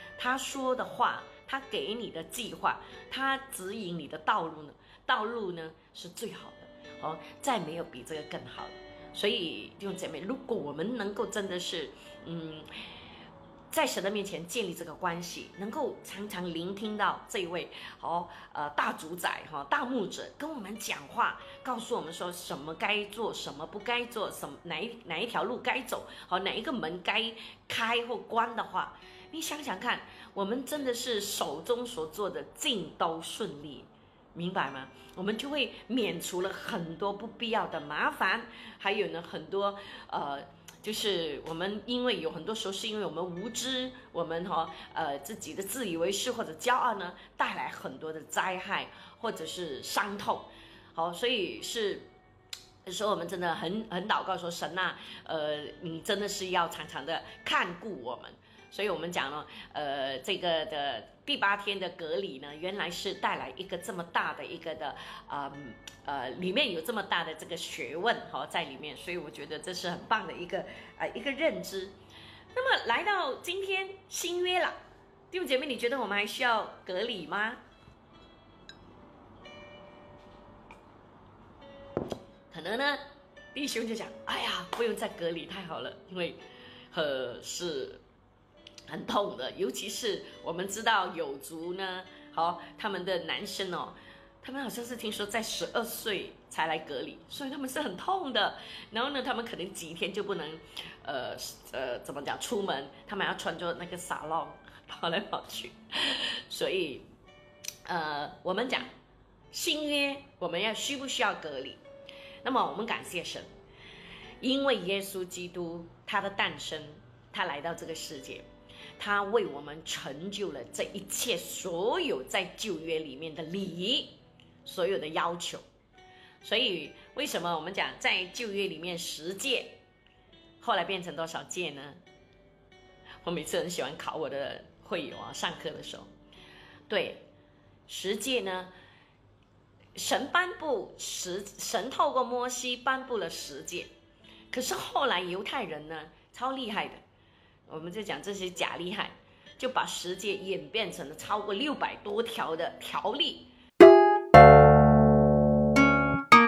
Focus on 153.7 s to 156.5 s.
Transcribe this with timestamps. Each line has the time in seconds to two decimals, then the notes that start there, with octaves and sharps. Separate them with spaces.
153.81 F4 G4 G#4 E5
154.34 D2 A3 F5
155.76 C#4
156.32 A#3 D#6 C#7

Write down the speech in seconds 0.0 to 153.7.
他说的话，他给你的计划，他指引你的道路呢，道路呢是最好的，哦，再没有比这个更好的。所以弟兄姐妹，如果我们能够真的是，嗯。在神的面前建立这个关系，能够常常聆听到这一位好呃大主宰哈大牧者跟我们讲话，告诉我们说什么该做，什么不该做，什么哪一哪一条路该走，好哪一个门该开或关的话，你想想看，我们真的是手中所做的尽都顺利，明白吗？我们就会免除了很多不必要的麻烦，还有呢很多呃。就是我们，因为有很多时候是因为我们无知，我们哈呃自己的自以为是或者骄傲呢，带来很多的灾害或者是伤痛，好，所以是说我们真的很很祷告说神呐，呃，你真的是要常常的看顾我们。所以我们讲了，呃，这个的第八天的隔离呢，原来是带来一个这么大的一个的，呃呃，里面有这么大的这个学问哈在里面，所以我觉得这是很棒的一个呃一个认知。那么来到今天新约了，弟兄姐妹，你觉得我们还需要隔离吗？可能呢，弟兄就讲，哎呀，不用再隔离，太好了，因为呃是。很痛的，尤其是我们知道有族呢，好，他们的男生哦，他们好像是听说在十二岁才来隔离，所以他们是很痛的。然后呢，他们可能几天就不能，呃呃，怎么讲出门？他们要穿着那个纱笼跑来跑去。所以，呃，我们讲新约，我们要需不需要隔离？那么我们感谢神，因为耶稣基督他的诞生，他来到这个世界。他为我们成就了这一切，所有在旧约里面的礼仪，所有的要求。所以，为什么我们讲在旧约里面十诫，后来变成多少诫呢？我每次很喜欢考我的会友啊，上课的时候，对十诫呢，神颁布十，神透过摩西颁布了十诫，可是后来犹太人呢，超厉害的。我们就讲这些假厉害，就把世界演变成了超过六百多条的条例，